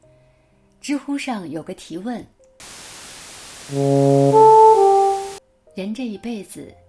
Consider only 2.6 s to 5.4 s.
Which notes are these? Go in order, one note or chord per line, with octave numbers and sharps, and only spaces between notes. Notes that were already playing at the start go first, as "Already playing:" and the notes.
C#3
A4
G4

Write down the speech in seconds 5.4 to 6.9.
人这一辈子